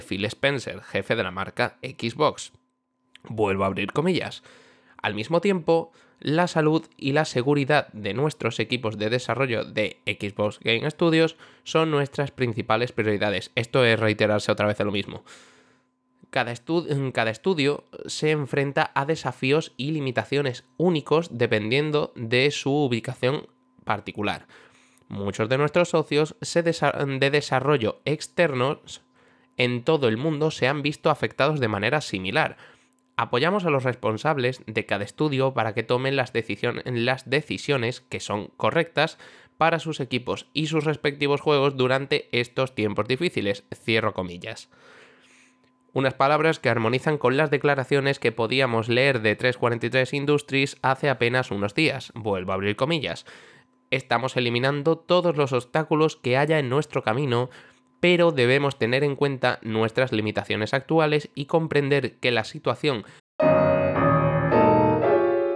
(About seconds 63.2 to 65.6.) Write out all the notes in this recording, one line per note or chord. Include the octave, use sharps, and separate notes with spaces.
G1 F#2 C#5 D#5
D#1 A1 C#5 D#6
E1 G#2 A#3 D#4 A4 D#5
F4 G4 G#4 C#5 E5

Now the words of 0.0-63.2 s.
Phil Spencer, jefe de la marca Xbox. Vuelvo a abrir comillas. Al mismo tiempo, la salud y la seguridad de nuestros equipos de desarrollo de Xbox Game Studios son nuestras principales prioridades. Esto es reiterarse otra vez lo mismo. Cada, cada, estudio se enfrenta a desafíos y limitaciones únicos dependiendo de su ubicación particular. Muchos de nuestros socios de desarrollo externos en todo el mundo se han visto afectados de manera similar, Apoyamos a los responsables de cada estudio para que tomen las, decisiones que son correctas para sus equipos y sus respectivos juegos durante estos tiempos difíciles. Cierro comillas. Unas palabras que armonizan con las declaraciones que podíamos leer de 343 Industries hace apenas unos días. Vuelvo a abrir comillas. Estamos eliminando todos los obstáculos que haya en nuestro camino pero debemos tener en cuenta nuestras limitaciones actuales y comprender que la situación